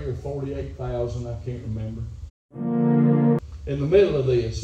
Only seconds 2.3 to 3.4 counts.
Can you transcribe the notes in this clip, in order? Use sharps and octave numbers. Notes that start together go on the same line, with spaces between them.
D3 F3 A#3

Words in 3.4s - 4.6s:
in the middle of this.